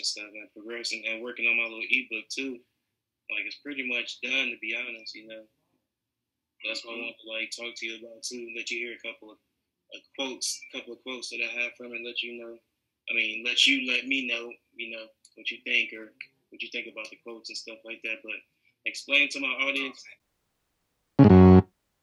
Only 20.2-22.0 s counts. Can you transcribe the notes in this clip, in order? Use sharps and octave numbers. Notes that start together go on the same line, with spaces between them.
C#3
G#2
F#2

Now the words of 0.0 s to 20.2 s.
stuff and progressing and working on my little ebook too. Like it's pretty much done to be honest. You know, that's what I want to like talk to you about too. And let you hear a couple of uh, quotes, couple of quotes that I have from it. Let you know. I mean, let you let me know. You know what you think or what you think about the quotes and stuff like that. But explain to my audience,